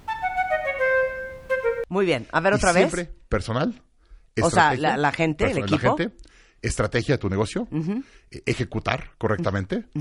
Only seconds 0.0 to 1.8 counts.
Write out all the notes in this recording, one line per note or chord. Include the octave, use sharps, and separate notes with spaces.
A5
F#5
F#5
D#5
C#5
C5
C5
A#4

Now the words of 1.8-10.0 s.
Muy bien. A ver Y otra vez. Siempre personal, O sea, la- la gente, el personal, la equipo. gente, estrategia de tu negocio, eh, ejecutar correctamente